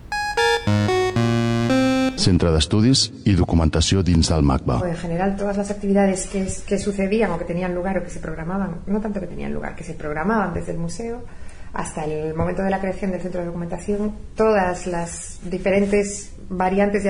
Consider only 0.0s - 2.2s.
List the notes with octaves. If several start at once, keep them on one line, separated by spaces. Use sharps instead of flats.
G#5
A#4 G#5 A6
G#2
F#4
A#2
C4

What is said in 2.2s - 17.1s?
Centre d'Estudis i Documentació dins del MACBA. O en general, todas las actividades que, que sucedían o que tenían lugar o que se programaban, no tanto que tenían lugar, que se programaban desde el museo, hasta el momento de la creación del centro de documentación, todas las diferentes variantes de